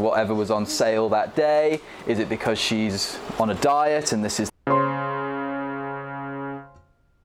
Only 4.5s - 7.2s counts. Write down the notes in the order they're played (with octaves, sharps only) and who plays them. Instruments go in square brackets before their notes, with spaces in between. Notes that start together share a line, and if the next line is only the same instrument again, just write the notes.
[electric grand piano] C#3 [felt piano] C5 C#5 C6